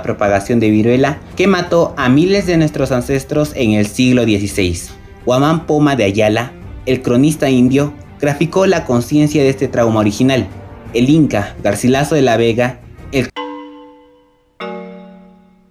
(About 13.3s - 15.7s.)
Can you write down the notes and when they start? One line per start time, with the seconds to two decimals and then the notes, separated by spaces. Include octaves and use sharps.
13.36 D4 B4 A5 C6
14.60 F#3 A3 F#4 A#4 D5 G#5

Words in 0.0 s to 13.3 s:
propagación de viruela que mató a miles de nuestros ancestros en el siglo XVI. Guamán Poma de Ayala, el cronista indio, graficó la conciencia de este trauma original. El Inca, Garcilaso de la Vega, el